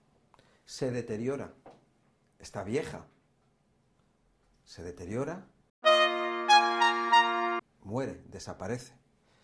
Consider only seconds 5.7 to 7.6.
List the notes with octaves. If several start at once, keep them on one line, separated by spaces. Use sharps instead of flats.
A#3 F4 D#5
A#3 F4 G#5
A#5
A#3 F4 A#5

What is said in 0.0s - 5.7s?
se deteriora, está vieja, se deteriora,